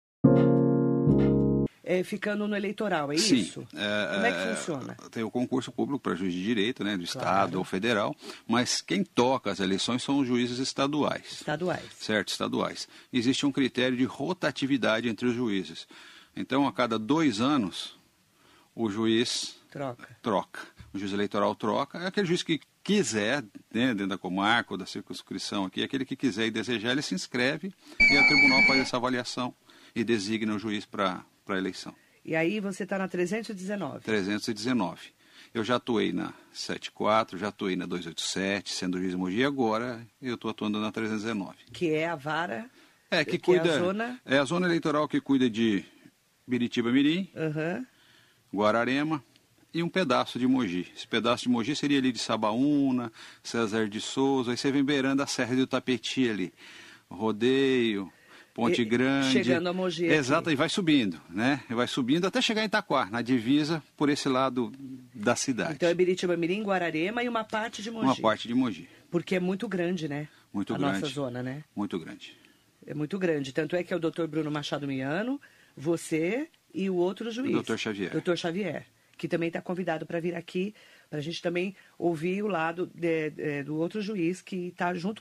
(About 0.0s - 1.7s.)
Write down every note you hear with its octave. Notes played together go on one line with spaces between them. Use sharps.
C#3 F3 A#3 F4 C5
C#2 C#3 G#3 D#4 A#4